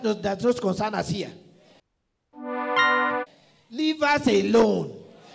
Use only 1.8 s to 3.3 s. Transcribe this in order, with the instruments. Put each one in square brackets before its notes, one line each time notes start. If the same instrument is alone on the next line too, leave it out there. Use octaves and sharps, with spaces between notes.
[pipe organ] B3 D4
[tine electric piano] C6 F6 A#6